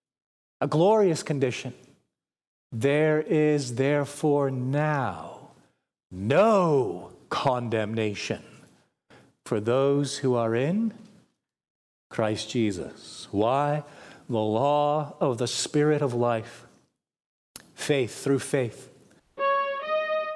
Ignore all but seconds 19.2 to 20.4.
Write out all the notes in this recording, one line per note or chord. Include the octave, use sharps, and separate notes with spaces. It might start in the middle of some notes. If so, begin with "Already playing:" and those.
C#5
D#5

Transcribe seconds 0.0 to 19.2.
A glorious condition. There is therefore now no condemnation for those who are in Christ Jesus. Why? The law of the Spirit of life faith, through faith,